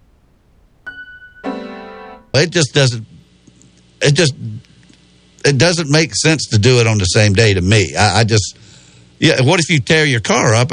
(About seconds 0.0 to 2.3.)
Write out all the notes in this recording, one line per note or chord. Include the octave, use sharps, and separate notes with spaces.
F#6
G3 A3 B3 C4